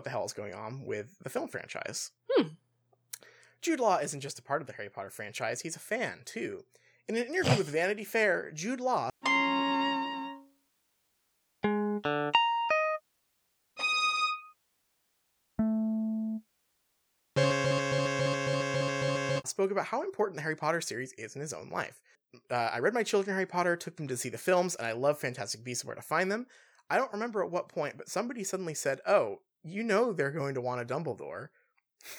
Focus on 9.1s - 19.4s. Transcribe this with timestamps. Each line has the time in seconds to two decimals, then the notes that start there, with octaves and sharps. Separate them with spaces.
9.26 C#4 A#5 C6
11.64 G#3
12.05 D3
12.35 A#5
12.70 D#5
13.79 D#6
15.59 A3
17.36 C#3 C5 C#5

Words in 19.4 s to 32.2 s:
spoke about how important the Harry Potter series is in his own life. Uh, I read my children Harry Potter, took them to see the films, and I love Fantastic Beasts and where to find them. I don't remember at what point, but somebody suddenly said, Oh, you know they're going to want a Dumbledore.